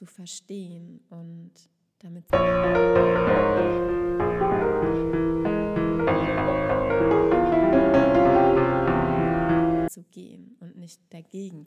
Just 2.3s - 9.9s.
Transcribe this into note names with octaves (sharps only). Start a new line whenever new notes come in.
A#1 C#5
F3
A#4
A#1 C5
A#4
G#2 C5
C#5
F3 C5
F3
A#1 G#4
G4
G#2
A#4
E3
E3
G#3
E3
A#4
G#1 C5
C5
G#1
C#5
G#1 C5
A#4
E3
G#4
E2 F4
E4
G3
C#4
C3 C#4
F4
C3
G4
C3
E2
E3
E3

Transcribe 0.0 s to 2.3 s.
verstehen und damit